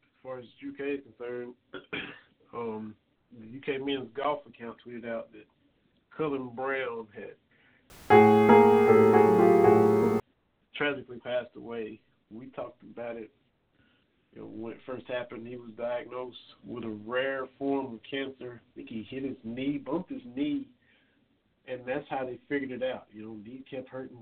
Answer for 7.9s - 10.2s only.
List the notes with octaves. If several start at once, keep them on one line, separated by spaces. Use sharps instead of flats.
A2 F#4 G#4
A#3 G#4 A#4
A2 G4 A4
F#4 G#4
F#3
F4 G4
A2 F#4 G#4
A#3